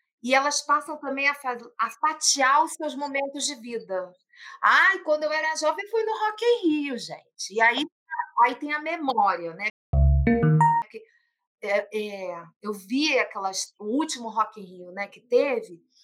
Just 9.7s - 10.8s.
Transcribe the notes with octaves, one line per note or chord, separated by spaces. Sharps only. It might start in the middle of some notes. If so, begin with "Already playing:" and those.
C#2
A#3
D#3
A#5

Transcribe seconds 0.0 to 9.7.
e elas passam também a, a fatiar os seus momentos de vida. Ai, quando eu era jovem fui no Rock in Rio, gente. E aí, aí tem a memória, né?